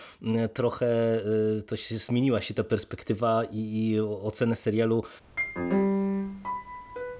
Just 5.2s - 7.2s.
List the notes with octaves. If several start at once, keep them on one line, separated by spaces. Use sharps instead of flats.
C7
F2
G3
B5
B4